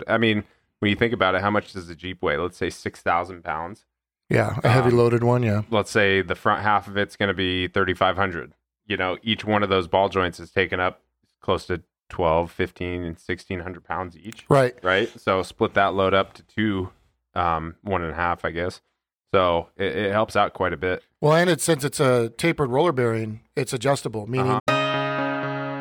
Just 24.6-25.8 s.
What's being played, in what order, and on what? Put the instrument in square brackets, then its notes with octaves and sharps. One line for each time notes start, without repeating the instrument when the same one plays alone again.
[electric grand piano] C#3 [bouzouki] D#4
[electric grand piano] C#3
C#4
C#3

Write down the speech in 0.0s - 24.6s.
I mean, when you think about it, how much does a Jeep weigh? Let's say six thousand pounds. Yeah, a heavy Um, loaded one. Yeah, Let's say the front half of it's going to be thirty five hundred. You know, each one of those ball joints is taking up close to 12, 15, and 1600 pounds each right. right? So split that load up to two, um, one and a half, I guess. So it, it helps out quite a bit. Well, and it, since it's a tapered roller bearing, it's adjustable, meaning Uh-huh.